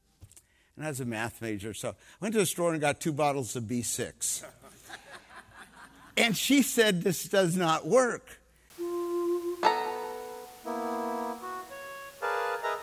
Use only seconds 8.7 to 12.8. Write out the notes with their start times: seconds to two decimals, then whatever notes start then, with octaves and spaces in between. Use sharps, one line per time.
8.78 F4
9.63 B3 A4 A#5
10.65 A#3 B3 E4
11.42 F#4
11.71 C#5
12.22 G#4 A#4 B4 D5 F5 A5
12.63 G#4 A#4 B4 D#5 E5 A#5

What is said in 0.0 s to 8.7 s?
And I was a math major, so I went to the store and got two bottles of B6. and she said, This does not work.